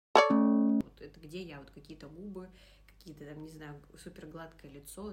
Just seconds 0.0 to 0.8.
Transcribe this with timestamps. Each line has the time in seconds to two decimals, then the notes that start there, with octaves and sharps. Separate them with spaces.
0.15 A4 C#5 D5
0.30 A3 C#4